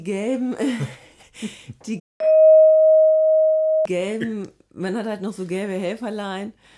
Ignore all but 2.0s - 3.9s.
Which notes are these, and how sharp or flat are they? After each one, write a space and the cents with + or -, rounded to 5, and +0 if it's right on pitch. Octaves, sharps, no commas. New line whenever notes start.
D#5 +20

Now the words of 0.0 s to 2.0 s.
gelben, die